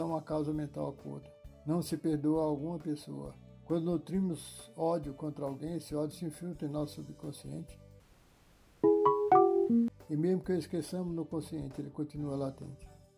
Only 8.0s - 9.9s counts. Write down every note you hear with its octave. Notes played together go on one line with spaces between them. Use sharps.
E4 G#4
B5 C#6
F4 G4 F#5 D6
A#3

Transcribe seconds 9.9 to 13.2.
e mesmo que o esqueçamos no consciente, ele continua latente.